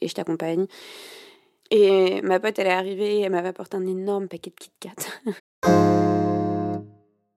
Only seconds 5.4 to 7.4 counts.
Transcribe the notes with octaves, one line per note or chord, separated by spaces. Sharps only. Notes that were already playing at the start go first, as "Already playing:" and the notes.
G#2 F3 G#4 C5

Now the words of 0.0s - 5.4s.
et je t'accompagne. Et ma pote, elle est arrivée, elle m'avait apporté un énorme paquet de Kit Kat